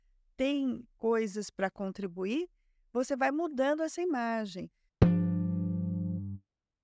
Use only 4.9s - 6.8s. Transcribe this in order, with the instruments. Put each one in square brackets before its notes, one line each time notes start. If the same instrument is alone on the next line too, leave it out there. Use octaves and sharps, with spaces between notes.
[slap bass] G2 D4 [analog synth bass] F3